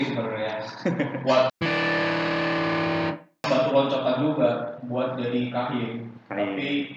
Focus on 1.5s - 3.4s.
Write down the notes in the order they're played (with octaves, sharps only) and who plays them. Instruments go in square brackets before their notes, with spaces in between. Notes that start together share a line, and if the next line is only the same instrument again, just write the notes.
[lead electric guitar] E3 D4